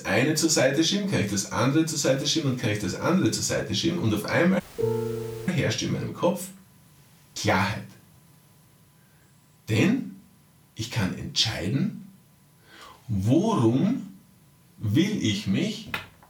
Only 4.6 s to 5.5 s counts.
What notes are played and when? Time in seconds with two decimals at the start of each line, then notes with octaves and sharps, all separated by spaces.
4.79 A#2 A4 A#4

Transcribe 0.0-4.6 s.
eine zur Seite schieben, kann ich das andere zur Seite schieben und kann ich das andere zur Seite schieben und auf einmal